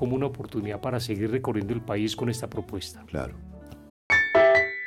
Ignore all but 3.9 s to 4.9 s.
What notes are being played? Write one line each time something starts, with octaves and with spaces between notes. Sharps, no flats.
A6 C#7
G4 E5
B6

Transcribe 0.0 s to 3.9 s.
como una oportunidad para seguir recorriendo el país con esta propuesta. Claro.